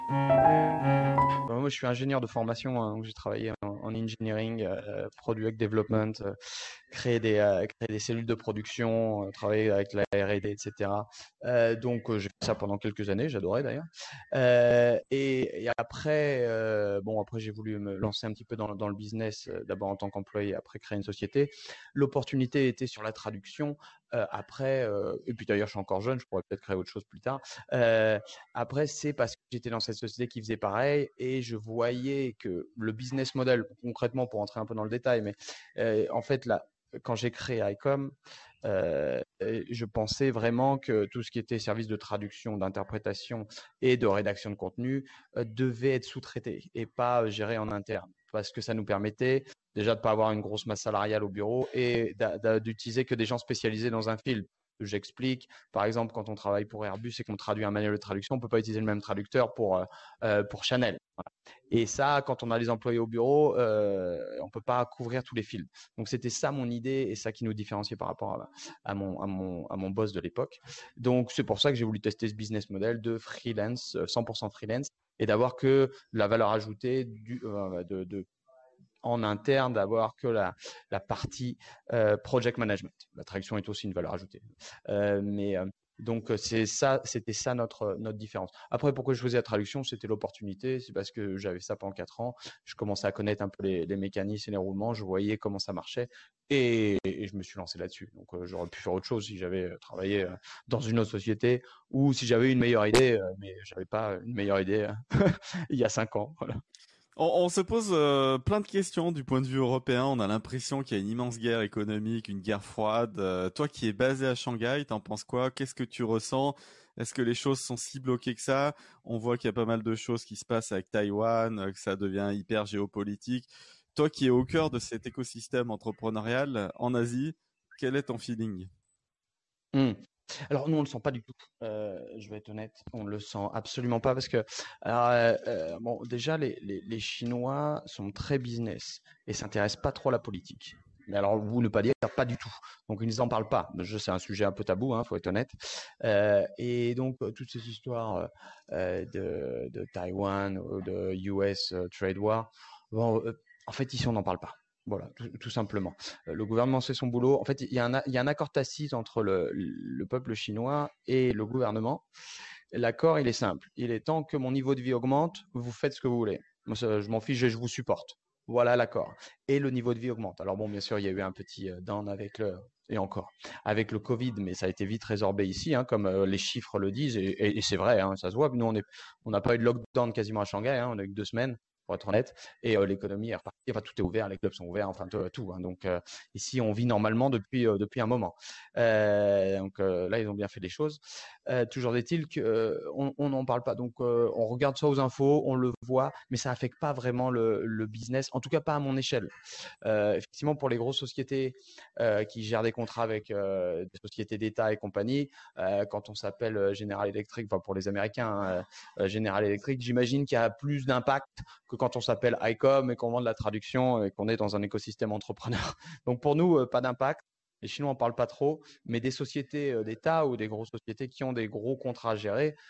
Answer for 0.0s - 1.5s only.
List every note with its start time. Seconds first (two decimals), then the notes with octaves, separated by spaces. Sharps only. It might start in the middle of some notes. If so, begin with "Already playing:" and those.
Already playing: A#5
0.09 C#3
0.30 E5
0.38 G5
0.45 D#3 G#5
0.81 C#3
1.18 B5